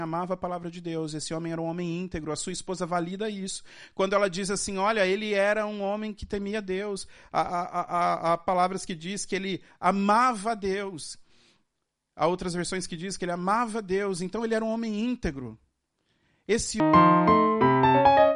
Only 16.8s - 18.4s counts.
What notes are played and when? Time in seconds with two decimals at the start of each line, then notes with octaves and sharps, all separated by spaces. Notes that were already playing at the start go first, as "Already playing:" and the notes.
Already playing: D#3 D#4
16.93 F3 C6
17.27 A3 C6
17.61 C3 B5
17.83 A5
17.94 C#4
18.05 G#5
18.17 D#5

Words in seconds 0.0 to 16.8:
amava a palavra de Deus, esse homem era um homem íntegro, a sua esposa valida isso. Quando ela diz assim, olha, ele era um homem que temia Deus, há, há, há, há palavras que diz que ele amava a Deus. Há outras versões que diz que ele amava Deus, então ele era um homem íntegro. Esse